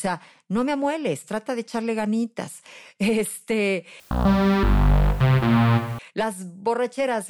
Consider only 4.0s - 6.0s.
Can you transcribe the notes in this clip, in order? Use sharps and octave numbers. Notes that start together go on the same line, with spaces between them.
B1
G3
G1
C3
A#2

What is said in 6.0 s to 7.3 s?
las borracheras